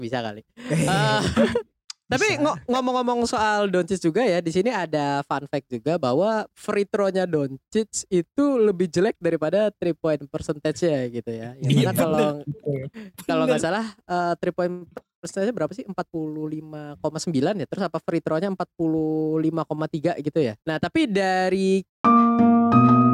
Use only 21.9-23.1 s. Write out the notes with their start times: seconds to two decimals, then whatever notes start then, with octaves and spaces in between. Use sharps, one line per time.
22.04 A#3 D6
22.39 A#3
22.72 B2 D#6
22.89 D#6